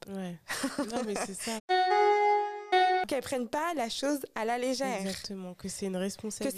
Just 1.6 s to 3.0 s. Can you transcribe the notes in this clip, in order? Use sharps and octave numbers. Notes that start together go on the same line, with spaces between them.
F#4
G#4
F#4